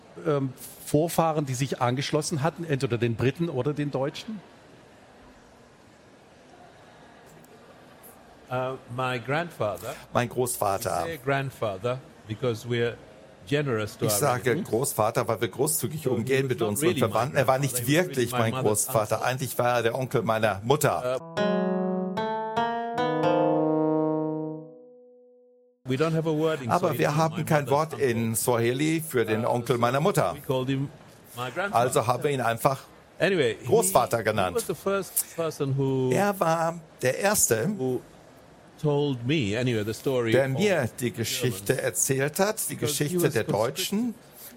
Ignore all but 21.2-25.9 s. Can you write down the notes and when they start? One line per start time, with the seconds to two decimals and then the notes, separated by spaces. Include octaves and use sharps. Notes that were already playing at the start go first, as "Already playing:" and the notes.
Already playing: E3
21.37 F#3 G#3
22.17 A3
22.57 A#3
22.97 D#3 B3
23.23 F3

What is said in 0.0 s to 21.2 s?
ähm, Vorfahren, die sich angeschlossen hatten, entweder den Briten oder den Deutschen? Uh, my grandfather, mein Großvater. Grandfather, because we're ich sage Großvater, weil wir großzügig umgehen mit unseren Verwandten. Er war nicht wirklich mein Großvater. Eigentlich war er der Onkel meiner Mutter.